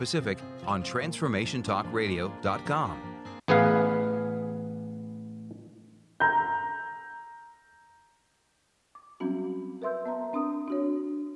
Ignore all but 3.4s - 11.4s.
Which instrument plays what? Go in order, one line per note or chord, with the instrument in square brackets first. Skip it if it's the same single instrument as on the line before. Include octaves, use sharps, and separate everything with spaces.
[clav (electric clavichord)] A1 B3 G#4 B4 F5
[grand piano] A#5 G6
[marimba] D6
F#3 G3 C4 C#4 F#4
A#4 B4 E5 C6 E6 G6
B3 E5 A#5
C4 D4 A#4 D#6
D4 F#4 C#5